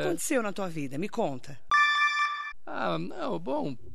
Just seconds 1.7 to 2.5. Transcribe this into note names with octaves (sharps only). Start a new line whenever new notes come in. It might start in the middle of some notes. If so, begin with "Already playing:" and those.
D6 A6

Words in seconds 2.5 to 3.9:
Ah, não, bom,